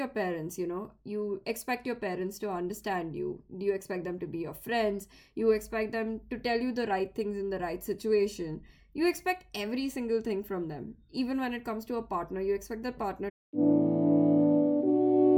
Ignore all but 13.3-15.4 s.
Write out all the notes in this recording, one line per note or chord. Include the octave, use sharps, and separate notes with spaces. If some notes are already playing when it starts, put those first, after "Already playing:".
A2 E3 B3 D4
B2 D4 F#4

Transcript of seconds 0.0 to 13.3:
your parents you know you expect your parents to understand you. Do you expect them to be your friends? You expect them to tell you the right things in the right situation. You expect every single thing from them. Even when it comes to a partner you expect the partner